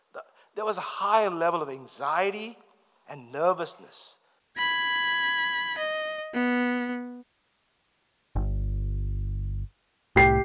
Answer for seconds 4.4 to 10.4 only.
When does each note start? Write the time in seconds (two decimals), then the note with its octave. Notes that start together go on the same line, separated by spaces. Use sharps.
4.58 B5 G#6
5.78 D#5
6.34 B3
8.36 G1
10.16 C2 A2 G4 C7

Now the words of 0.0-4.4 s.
There was a higher level of anxiety and nervousness